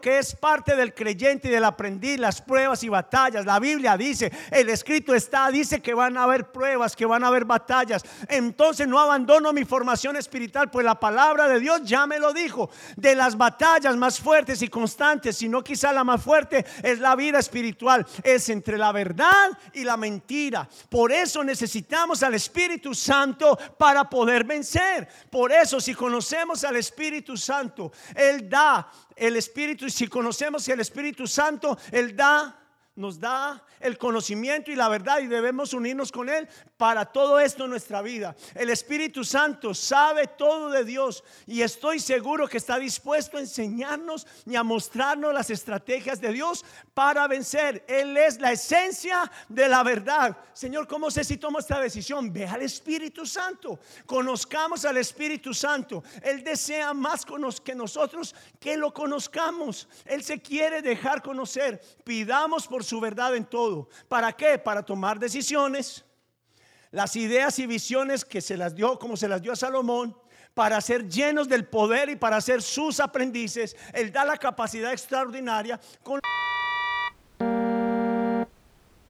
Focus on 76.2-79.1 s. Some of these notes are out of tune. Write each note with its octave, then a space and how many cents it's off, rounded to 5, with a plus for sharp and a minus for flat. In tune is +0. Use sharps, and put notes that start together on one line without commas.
B5 -35 D6 -5
G3 +0 A#3 +0